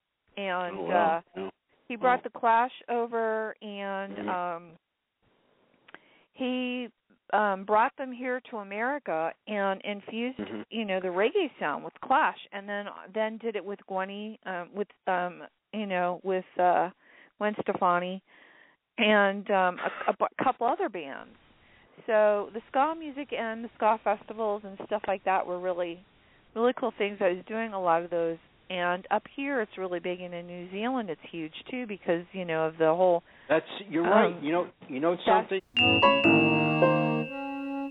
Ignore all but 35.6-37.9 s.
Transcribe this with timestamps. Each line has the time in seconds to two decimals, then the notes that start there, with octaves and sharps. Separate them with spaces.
35.77 F#2 A2 B3 E7 F7
36.02 C#3 C#5 B5 C#6
36.24 A1 D#3 A#3 E7
36.82 C5
37.27 C#4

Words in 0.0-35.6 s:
And oh, uh wow. yeah. he brought the Clash over, and Mhm. um, he um, brought them here to America and infused, Mhm. you know, the reggae sound with Clash, and then then did it with Gwenny, um, with um, you know, with uh, Gwen Stefani, and um, a, a couple other bands. So the ska music and the ska festivals and stuff like that were really, really cool things. I was doing a lot of those and up here it's really big and in New Zealand it's huge too because you know of the whole That's you're right. Um, You know, you know something.